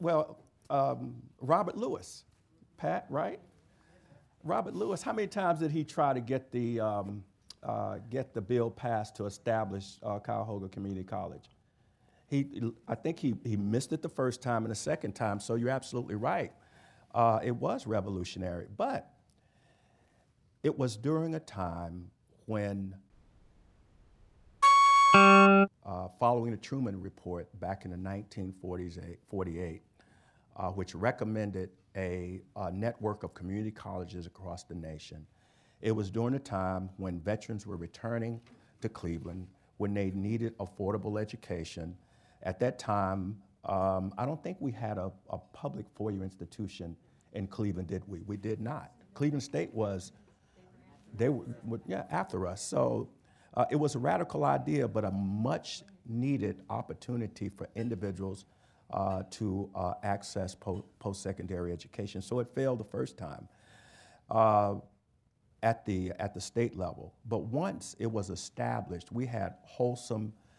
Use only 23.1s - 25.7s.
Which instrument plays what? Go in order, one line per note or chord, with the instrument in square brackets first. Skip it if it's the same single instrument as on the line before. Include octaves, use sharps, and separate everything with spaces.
[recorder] C#6
[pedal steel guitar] G3